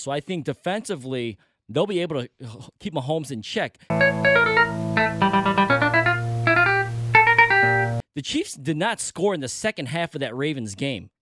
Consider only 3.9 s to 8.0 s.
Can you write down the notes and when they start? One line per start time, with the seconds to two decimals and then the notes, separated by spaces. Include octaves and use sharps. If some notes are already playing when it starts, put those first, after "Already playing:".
Already playing: A2 E3
4.01 C#5
4.25 C#5
4.36 A#4
4.46 A4
4.57 A#4
4.97 A3
5.22 G3
5.33 G3
5.46 G3
5.58 G3
5.70 A#2 C#4
5.82 D4
5.94 E4
6.06 F4
6.47 E4
6.56 F4
6.66 G4
7.15 A4
7.27 A#4
7.38 A#4
7.50 G4
7.63 A#2